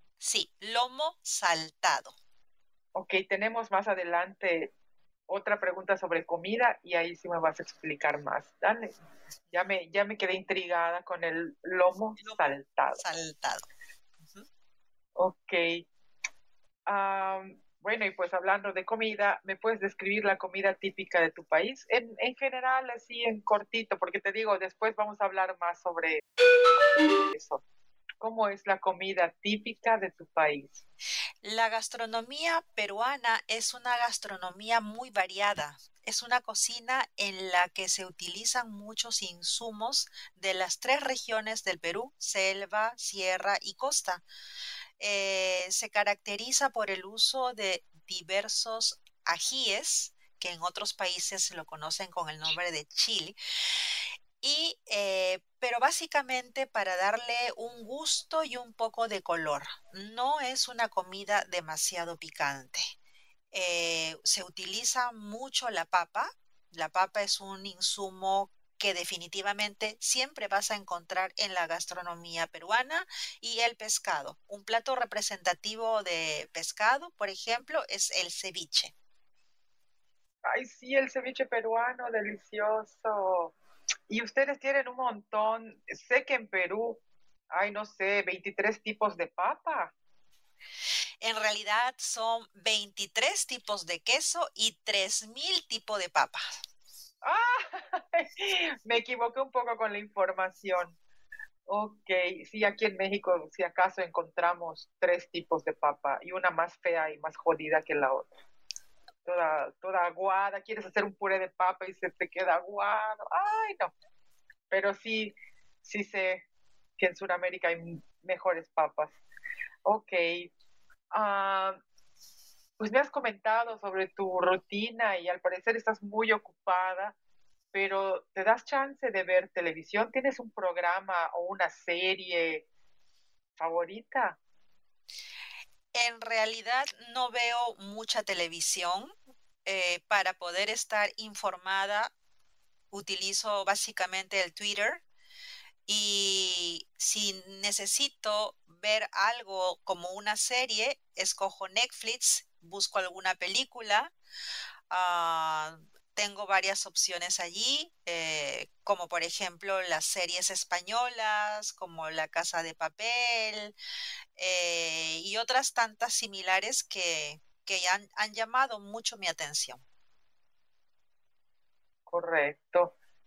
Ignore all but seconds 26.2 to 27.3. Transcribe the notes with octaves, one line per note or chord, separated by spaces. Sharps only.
B4
E6
D5
D#4
G4